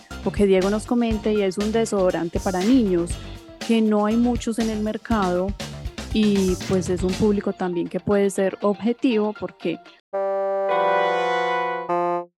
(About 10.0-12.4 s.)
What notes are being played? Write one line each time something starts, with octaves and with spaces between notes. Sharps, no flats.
G3
F3 F#4 B4
F3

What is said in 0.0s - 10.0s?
o que Diego nos comente, y es un desodorante para niños, que no hay muchos en el mercado y pues es un público también que puede ser objetivo porque